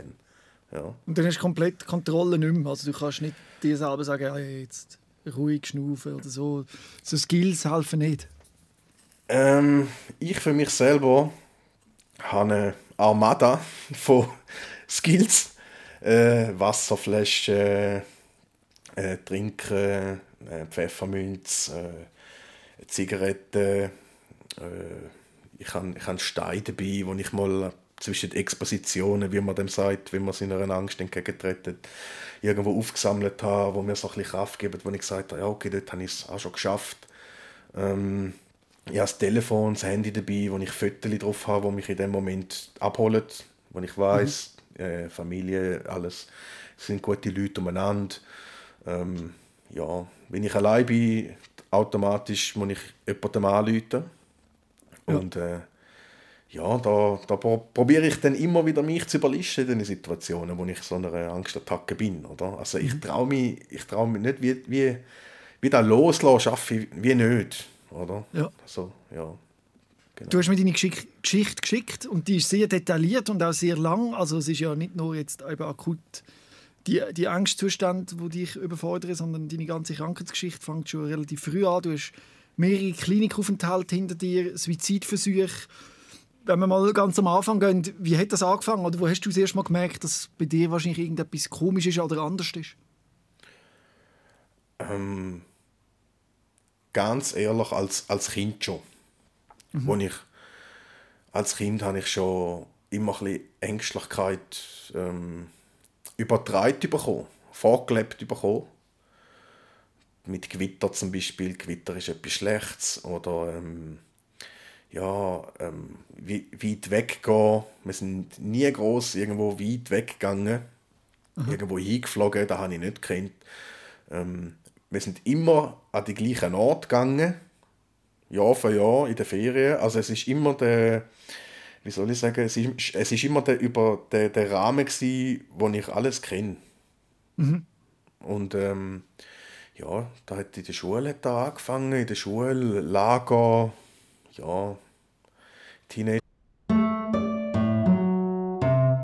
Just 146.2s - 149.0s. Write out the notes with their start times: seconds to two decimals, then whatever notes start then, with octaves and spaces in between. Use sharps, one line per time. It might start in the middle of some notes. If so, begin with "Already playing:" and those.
146.69 A3
147.13 D5
147.54 A2
147.86 F#3
148.62 C3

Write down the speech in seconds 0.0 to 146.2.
Dann. Ja. Und dann hast du komplett Kontrolle nicht mehr, also du kannst nicht dir selber sagen, ja, jetzt ruhig schnaufen oder so. So Skills helfen nicht. Ähm, ich für mich selber habe eine Armada von Skills. Äh, Wasserflaschen, äh, Trinken, äh, Pfefferminz, äh, Zigaretten. Äh, ich habe ich hab Stein dabei, wo ich mal zwischen den Expositionen, wie man dem sagt, wie man seiner Angst entgegentreten, irgendwo aufgesammelt habe, wo mir so ein bisschen Kraft gibt, wo ich gesagt habe, ja okay, dort habe ich es auch schon geschafft. Ähm, ich habe das Telefon, das Handy dabei, wo ich Fotos drauf habe, die mich in dem Moment abholen, wo ich weiß, mhm. äh, Familie, alles, es sind gute Leute umeinander. Ähm, ja, wenn ich allein bin, automatisch muss ich jemandem anrufen. Ja. Und äh, ja, da, da probiere ich dann immer wieder mich zu überlisten in den Situationen, wo ich so einer Angstattacke bin. Oder? Also ich mhm. traue mich, ich trau mich nicht, wie, wie, wie das loslassen schaffe ich wie nicht. Oder? Ja. Also, ja. Genau. Du hast mir deine Geschichte geschickt und die ist sehr detailliert und auch sehr lang. Also es ist ja nicht nur jetzt eben akut die, die Angstzustand, wo dich überfordern, sondern deine ganze Krankheitsgeschichte fängt schon relativ früh an. Du hast mehrere Klinikaufenthalte hinter dir, Suizidversuche. Wenn wir mal ganz am Anfang gehen, wie hat das angefangen? Oder wo hast du das erste Mal gemerkt, dass bei dir wahrscheinlich irgendetwas komisch ist oder anders ist? Ähm, ganz ehrlich, als, als Kind schon. Mhm. Wo ich, als Kind habe ich schon immer ein bisschen Ängstlichkeit ähm, übertragen bekommen, vorgelebt bekommen. Mit Gewitter zum Beispiel. Gewitter ist etwas Schlechtes. Oder ähm, ja, ähm, weit weggehen. Wir sind nie groß irgendwo weit weggegangen. Mhm. Irgendwo hingeflogen, das habe ich nicht gekannt. Ähm, wir sind immer an die gleichen Ort gegangen. Jahr für Jahr in den Ferien. Also es ist immer der wie soll ich sagen, es ist, es ist immer der, über der, der Rahmen gewesen, wo ich alles kenne. Mhm. Und ähm, ja, da hat in der Schule hat da angefangen, in der Schule, Lager, ja, Teenager.